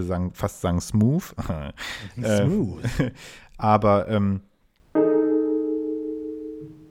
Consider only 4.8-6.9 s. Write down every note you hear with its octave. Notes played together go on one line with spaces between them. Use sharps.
D#4 G#4 A4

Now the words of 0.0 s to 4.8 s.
sagen, fast sagen smooth. Smooth. Äh, aber ähm,